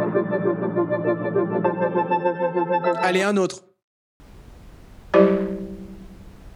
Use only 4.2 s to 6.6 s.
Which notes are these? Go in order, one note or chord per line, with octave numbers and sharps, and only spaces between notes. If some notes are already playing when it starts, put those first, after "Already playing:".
F#3 G3 E4 G4 C5 D5